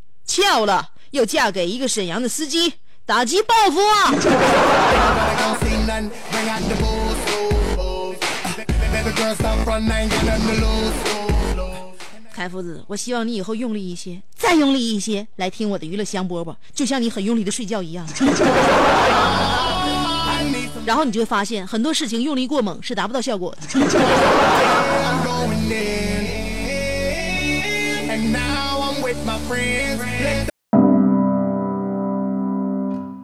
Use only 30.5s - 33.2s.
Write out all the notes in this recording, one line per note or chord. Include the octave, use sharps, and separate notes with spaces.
G2 C3 B3